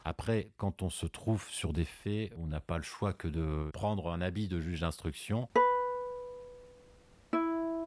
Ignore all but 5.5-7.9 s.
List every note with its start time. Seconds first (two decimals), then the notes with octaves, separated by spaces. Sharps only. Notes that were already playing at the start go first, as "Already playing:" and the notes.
5.56 B4
7.33 E4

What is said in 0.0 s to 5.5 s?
Après, quand on se trouve sur des faits, on n'a pas le choix que de prendre un habit de juge d'instruction.